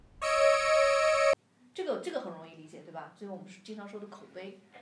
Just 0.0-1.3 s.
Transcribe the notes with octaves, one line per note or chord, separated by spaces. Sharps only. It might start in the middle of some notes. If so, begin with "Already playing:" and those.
C#5 D#5 E6 C#7 D7